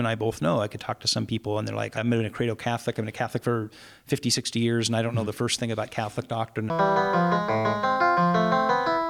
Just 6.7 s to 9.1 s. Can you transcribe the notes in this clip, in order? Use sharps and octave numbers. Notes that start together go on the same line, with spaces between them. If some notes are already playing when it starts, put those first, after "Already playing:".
Already playing: E3
G3
B3
F3
G#3
A2
G#3
C4
F4
F3
A3
C4
B3
E4